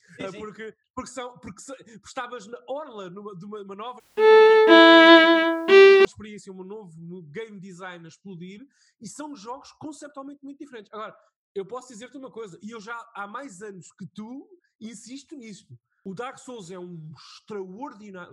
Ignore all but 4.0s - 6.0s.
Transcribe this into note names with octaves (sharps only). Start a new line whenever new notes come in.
A4
E4
G4